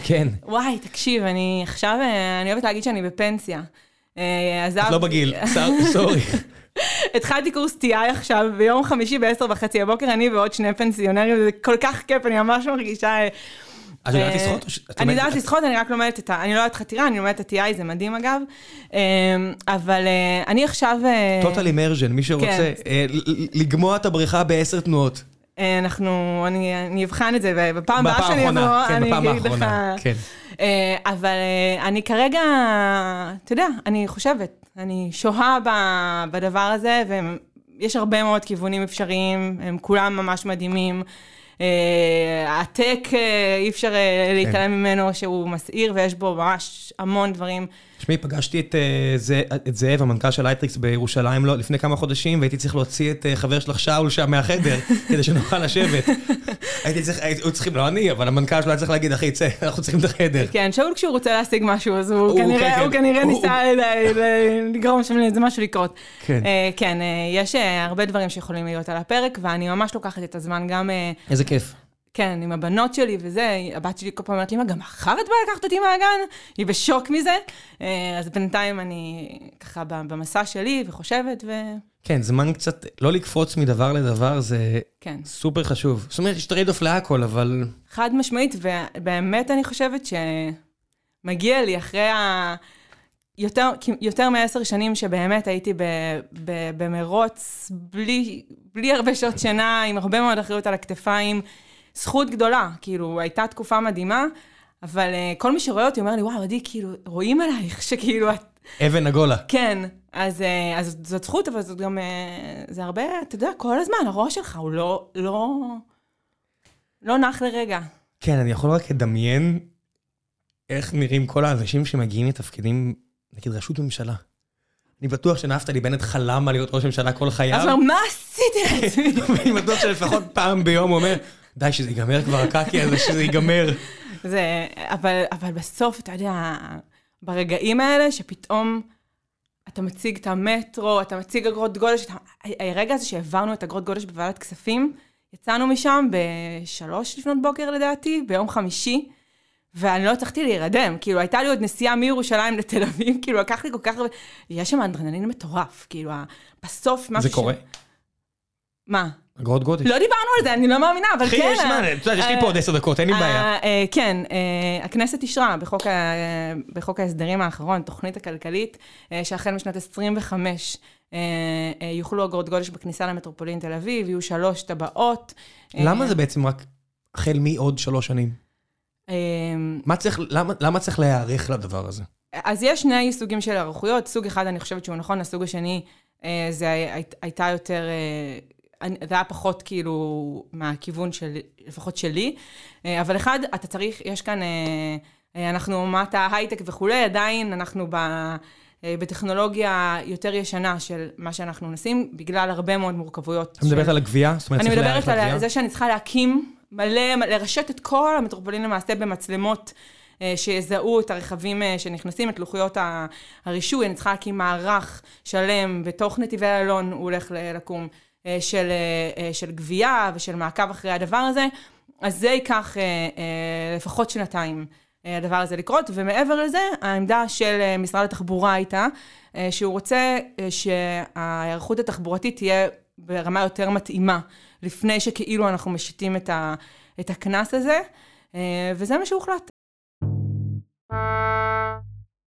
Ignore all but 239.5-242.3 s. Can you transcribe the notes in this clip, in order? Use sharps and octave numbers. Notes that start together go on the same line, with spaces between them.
G#2 D3
G#1 A3